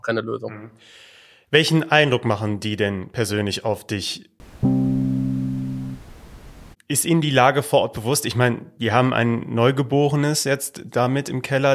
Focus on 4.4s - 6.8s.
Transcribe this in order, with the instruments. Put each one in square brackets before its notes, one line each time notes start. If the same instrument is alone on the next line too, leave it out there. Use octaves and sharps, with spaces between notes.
[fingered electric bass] C3 G3 C4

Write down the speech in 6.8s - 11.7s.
Ist Ihnen die Lage vor Ort bewusst? Ich meine, die haben ein Neugeborenes jetzt damit im Keller.